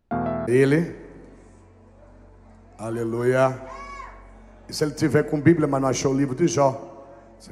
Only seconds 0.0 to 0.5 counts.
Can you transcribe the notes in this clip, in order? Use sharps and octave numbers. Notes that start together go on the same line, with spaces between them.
E2 B2 A3 F5
E5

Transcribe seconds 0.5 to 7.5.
ele. Aleluia. E se ele tiver com Bíblia, mas não achou o livro de Jó, você